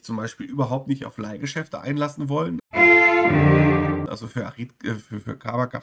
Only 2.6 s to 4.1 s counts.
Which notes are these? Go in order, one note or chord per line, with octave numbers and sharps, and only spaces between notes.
F4 A4
F2 D3 D#3 G4